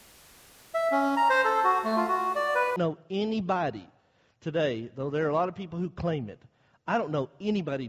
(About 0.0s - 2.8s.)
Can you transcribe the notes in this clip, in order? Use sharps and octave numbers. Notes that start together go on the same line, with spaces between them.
E5
C#4
A#5
C5
A4
F#4
A3
F4
F#4
D5
B4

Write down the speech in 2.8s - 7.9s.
know anybody today, though there are a lot of people who claim it. I don't know anybody